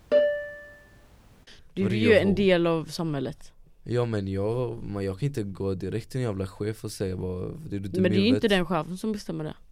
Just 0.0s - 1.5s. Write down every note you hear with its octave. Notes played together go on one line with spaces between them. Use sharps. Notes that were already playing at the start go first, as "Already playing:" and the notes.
D5